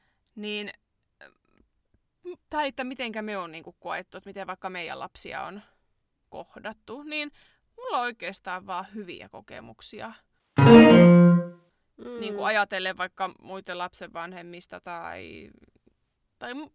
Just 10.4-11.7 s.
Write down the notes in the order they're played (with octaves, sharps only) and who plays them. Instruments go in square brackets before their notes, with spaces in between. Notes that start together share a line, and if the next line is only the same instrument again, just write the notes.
[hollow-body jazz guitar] C#3
A#3
D#4
A#3
F3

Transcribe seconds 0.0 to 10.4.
niin tai että mitenkä me on niin kuin koettu, että miten vaikka meidän lapsia on kohdattu, niin mulla on oikeastaan vaan hyviä kokemuksia.